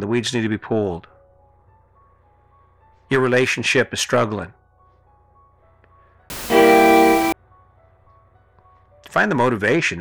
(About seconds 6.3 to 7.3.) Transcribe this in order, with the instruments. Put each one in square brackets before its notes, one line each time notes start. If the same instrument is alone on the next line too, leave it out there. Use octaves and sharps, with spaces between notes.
[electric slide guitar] G3 A#3 [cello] E4 G4